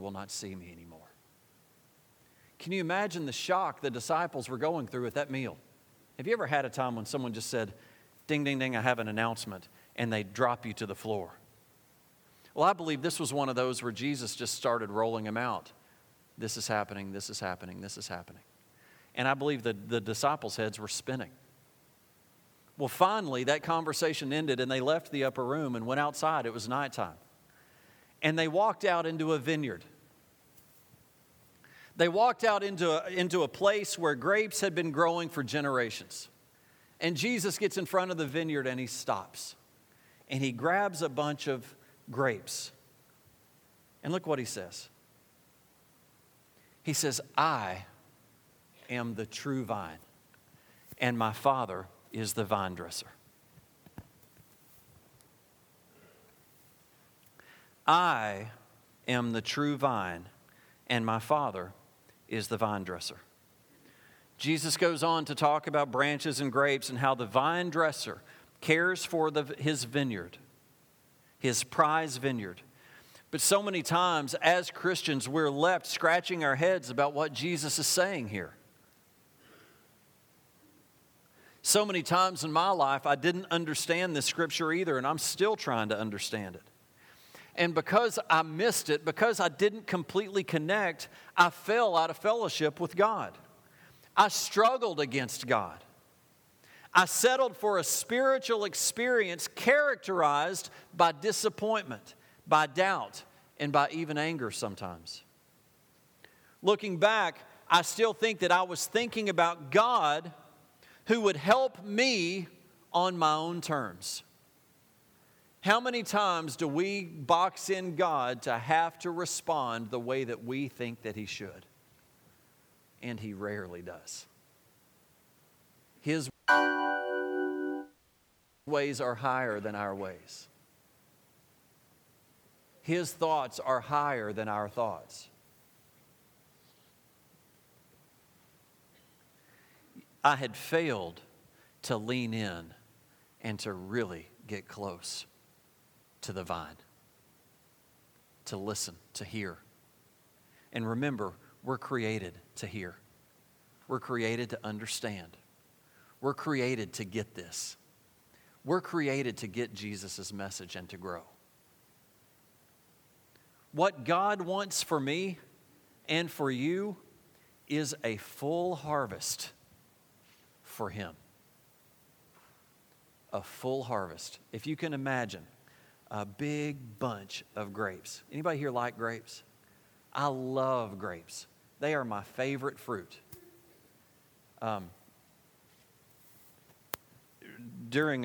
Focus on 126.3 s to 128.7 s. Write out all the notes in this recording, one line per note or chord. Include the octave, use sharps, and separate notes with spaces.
D4 F#4 B4 G5 F#6